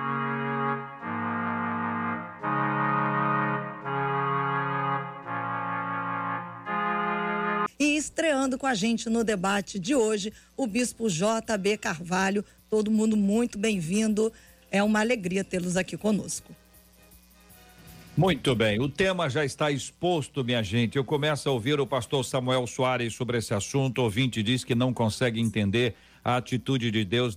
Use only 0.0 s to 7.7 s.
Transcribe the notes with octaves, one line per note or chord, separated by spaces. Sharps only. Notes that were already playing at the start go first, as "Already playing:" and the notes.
Already playing: C#3 A#3 C#4 G#4
G#2 F3 A#3
C#3 F3 G#3 D#4
C#3 F3 C#4 G#4
A#2 F3 C#4
F3 G#3 F4 G#4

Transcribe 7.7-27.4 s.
e estreando com a gente no debate de hoje, o bispo JB Carvalho. Todo mundo muito bem-vindo. É uma alegria tê-los aqui conosco. Muito bem, o tema já está exposto, minha gente. Eu começo a ouvir o pastor Samuel Soares sobre esse assunto. O ouvinte diz que não consegue entender a atitude de Deus